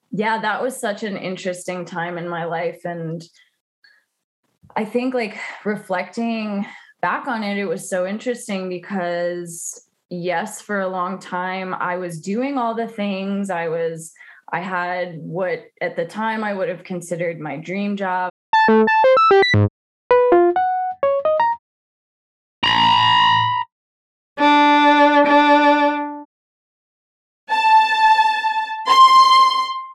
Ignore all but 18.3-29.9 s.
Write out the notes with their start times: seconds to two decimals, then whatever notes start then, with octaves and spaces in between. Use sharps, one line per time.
18.53 A5
18.68 A3
18.87 A5
19.04 C5
19.17 E6
19.31 G4
19.42 B6
19.54 G#2
20.11 B4
20.32 F4
20.56 F#5
21.03 C#5
21.25 D#5
21.40 A#5
22.64 A#5 B5
24.39 D4
25.27 D4
27.51 A5
28.89 C6